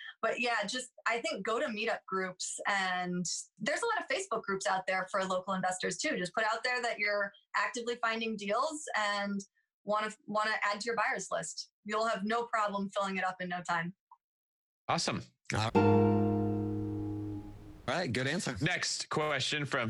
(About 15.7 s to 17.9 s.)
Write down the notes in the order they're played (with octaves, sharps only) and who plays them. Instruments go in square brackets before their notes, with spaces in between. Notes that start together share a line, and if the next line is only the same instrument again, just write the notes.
[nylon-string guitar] G#2 F4 A#4 F5 A5